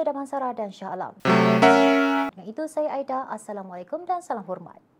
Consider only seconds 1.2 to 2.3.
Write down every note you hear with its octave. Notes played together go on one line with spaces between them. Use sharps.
C3 F#3 A3
C#4 A#4 E5 F#5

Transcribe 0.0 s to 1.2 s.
Damansara dan Shah Alam.